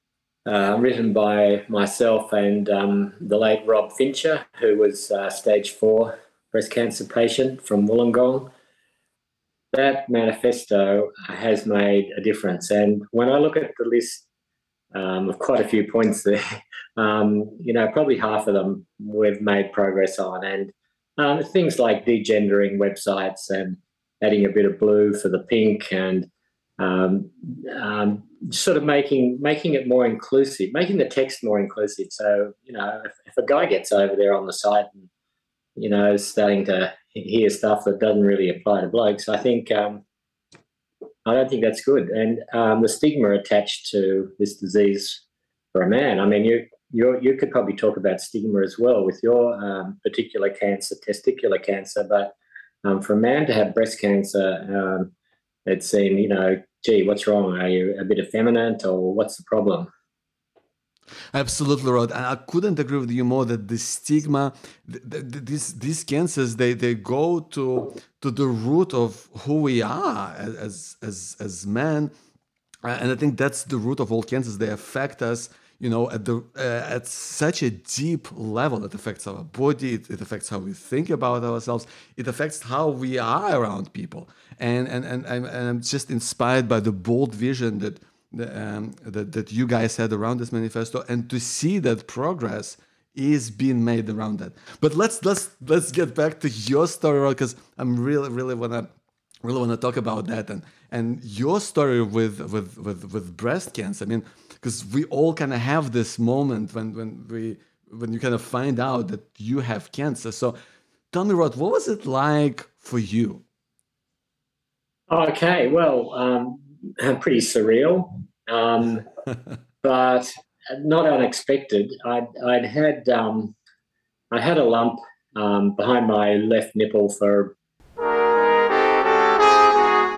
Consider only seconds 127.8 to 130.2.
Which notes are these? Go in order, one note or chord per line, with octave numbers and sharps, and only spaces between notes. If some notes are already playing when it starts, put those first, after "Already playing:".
A3 D4 F#4 G#4 A#4
G#3 B3 D#4
C4 D#4 F#4 G4 A4
G#3 C#4 F#4 G4 A4
C4 E4 G4 G#4
G#3 B3 D#4 F#4 G#4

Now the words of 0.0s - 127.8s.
uh, written by myself and um, the late Rob Fincher, who was uh, stage four breast cancer patient from Wollongong. That manifesto has made a difference. And when I look at the list um, of quite a few points there, um, you know, probably half of them we've made progress on. And um, things like degendering websites and adding a bit of blue for the pink and um, um, sort of making making it more inclusive, making the text more inclusive. So you know, if, if a guy gets over there on the site and you know starting to hear stuff that doesn't really apply to blokes, I think um, I don't think that's good. And um, the stigma attached to this disease for a man. I mean, you you you could probably talk about stigma as well with your um, particular cancer, testicular cancer, but um, for a man to have breast cancer, it seemed you know gee, what's wrong? Are you a bit effeminate or what's the problem? Absolutely, Rod. And I couldn't agree with you more that the stigma, th- th- these these cancers, they they go to to the root of who we are as as as men, and I think that's the root of all cancers. They affect us you know at the uh, at such a deep level it affects our body it, it, affects how we think about ourselves it affects how we are around people. And and and, and i'm just inspired by the bold vision that um, that, that you guys had around this manifesto and to see that progress is being made around that. But let's let's let's get back to your story because i'm really really want to really want to talk about that and and your story with with with, with breast cancer. I mean because we all kind of have this moment when when we when you kind of find out that you have cancer. So tell me, Rod, what was it like for you? Okay, well, um, pretty surreal, um, but not unexpected. I'd, I'd had um, I had a lump um, behind my left nipple for